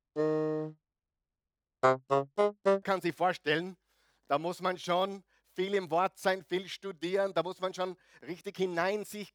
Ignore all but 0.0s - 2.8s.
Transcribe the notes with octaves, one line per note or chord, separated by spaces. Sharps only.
D#3
C3
C#3
G#3
G3